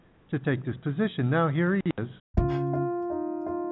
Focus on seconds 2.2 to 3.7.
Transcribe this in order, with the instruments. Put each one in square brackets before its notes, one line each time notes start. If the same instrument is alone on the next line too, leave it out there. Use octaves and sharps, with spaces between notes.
[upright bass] C#3 [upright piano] F4
[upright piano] F4
D#4
F4